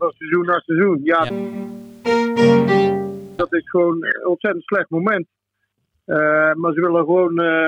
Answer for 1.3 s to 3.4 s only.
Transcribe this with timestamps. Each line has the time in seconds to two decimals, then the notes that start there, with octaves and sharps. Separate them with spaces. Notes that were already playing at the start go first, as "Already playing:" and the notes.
Already playing: A#2 G3
2.05 A#3 A#4
2.36 F#2 C#3 G3 A#3 A#4
2.68 G3 G4